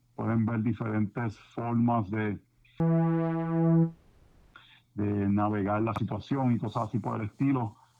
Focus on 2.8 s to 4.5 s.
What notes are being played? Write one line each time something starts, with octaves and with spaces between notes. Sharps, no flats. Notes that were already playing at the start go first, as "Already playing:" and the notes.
Already playing: E3